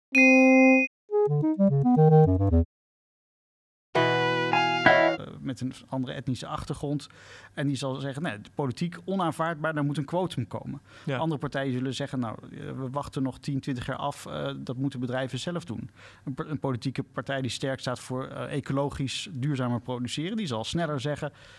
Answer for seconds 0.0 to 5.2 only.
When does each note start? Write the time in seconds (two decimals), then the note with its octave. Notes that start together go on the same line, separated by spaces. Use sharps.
0.15 C4 C7 D#7
1.11 G#4
1.29 D3
1.43 D#4
1.58 G3
1.70 C#3
1.84 B3
1.96 D#3
2.10 D#3
2.26 F#2
2.38 G2
2.50 E2
3.95 B2 E3 F#4 B4
4.53 F5 G#5
4.86 E3 C#4 E4 C#5 D#5 F#5